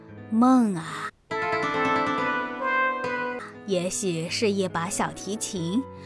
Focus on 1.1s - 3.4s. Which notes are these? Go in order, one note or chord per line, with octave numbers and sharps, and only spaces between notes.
E4 A4
F4
E4
D4
C4 A4
D4
E4
D4
B3 B4
C5
B3 B4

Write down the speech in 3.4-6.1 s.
也许是一把小提琴，